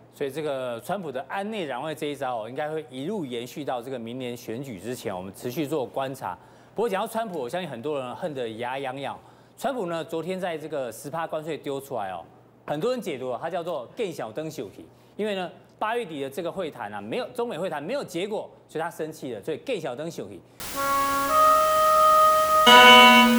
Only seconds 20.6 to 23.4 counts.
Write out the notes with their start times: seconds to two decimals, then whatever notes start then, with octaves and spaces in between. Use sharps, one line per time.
20.76 C#4
21.29 D#5 E6
22.67 A#3 B3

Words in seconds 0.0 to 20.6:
所以这个川普的安内攘外这一招，应该会一路延续到这个明年选举之前，我们持续做观察。不过讲到川普，我相信很多人恨得牙痒痒。川普呢，昨天在这个十趴关税丢出来哦，很多人解读它叫做更小灯秀皮，因为呢八月底的这个会谈啊，没有中美会谈没有结果，所以他生气了，所以更小灯秀皮。